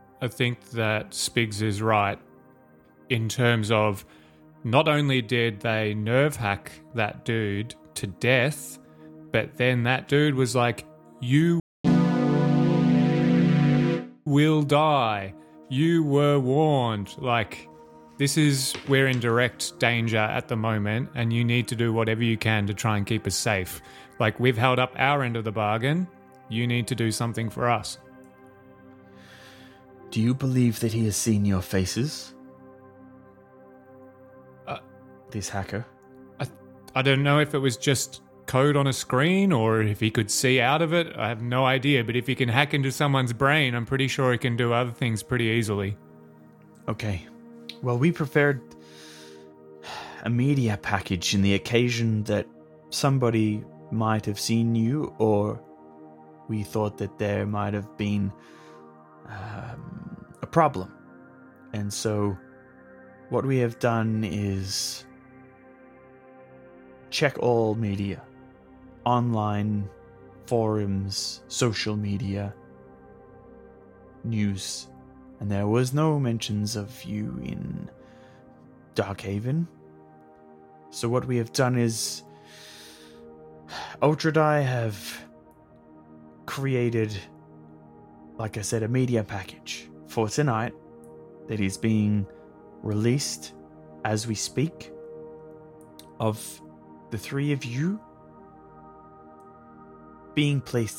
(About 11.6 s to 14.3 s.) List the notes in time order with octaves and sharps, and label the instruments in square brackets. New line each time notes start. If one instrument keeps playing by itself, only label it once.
[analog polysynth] D3 F3 B3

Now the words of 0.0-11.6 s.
I think that Spigs is right in terms of not only did they nerve hack that dude to death, but then that dude was like, "You